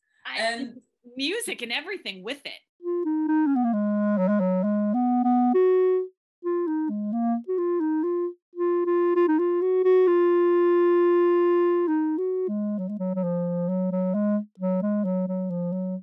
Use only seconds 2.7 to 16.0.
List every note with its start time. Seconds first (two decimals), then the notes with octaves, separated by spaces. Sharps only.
2.83 F4
3.05 D#4
3.28 D#4
3.47 C#4
3.56 B3
3.64 A#3
3.73 G#3
4.18 F#3
4.29 G#3
4.40 F#3
4.63 G#3
4.94 B3
5.24 B3
5.54 F#4
6.45 F4
6.67 D#4
6.90 G#3
7.13 A#3
7.49 F#4
7.58 F4
7.80 D#4
8.04 F4
8.56 F4
8.86 F4
9.16 F4
9.28 D#4
9.39 F4
9.62 F#4
9.84 F#4
10.07 F4
11.88 D#4
12.18 F#4
12.48 G#3
12.79 F#3
12.89 G#3
12.99 F#3
13.15 F#3
13.24 F3
13.69 F#3
13.92 F#3
14.14 G#3
14.60 F#3
14.82 G#3
15.05 F#3
15.28 F#3
15.50 F3
15.72 F#3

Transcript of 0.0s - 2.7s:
I, and music and everything with it.